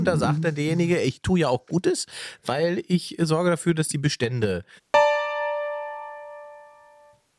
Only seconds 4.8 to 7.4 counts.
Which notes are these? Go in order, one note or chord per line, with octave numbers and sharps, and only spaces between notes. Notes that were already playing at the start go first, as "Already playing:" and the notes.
D5 A5 A#5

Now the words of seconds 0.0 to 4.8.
da sagt dann derjenige, ich tue ja auch Gutes, weil ich sorge dafür, dass die Bestände